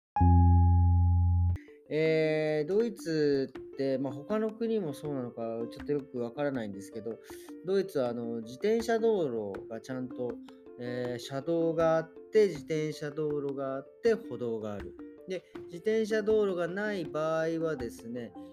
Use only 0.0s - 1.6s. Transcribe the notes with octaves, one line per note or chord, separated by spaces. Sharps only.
F2 G#5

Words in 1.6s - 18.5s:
えー、ドイツって、まあ、他の国もそうなのかちょっとよくわからないんですけど、ドイツはあの自転車道路がちゃんとえー、車道があって、自転車道路があって、歩道がある。で、自転車道路がない場合はですね、